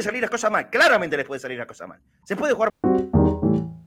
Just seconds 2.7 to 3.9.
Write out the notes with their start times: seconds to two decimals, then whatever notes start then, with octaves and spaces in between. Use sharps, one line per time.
2.84 G3 C4 F#4
3.13 E2 D#3 G3
3.42 A2 E3 G3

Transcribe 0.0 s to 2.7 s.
salir las cosas mal? Claramente les puede salir las cosas mal. Se puede jugar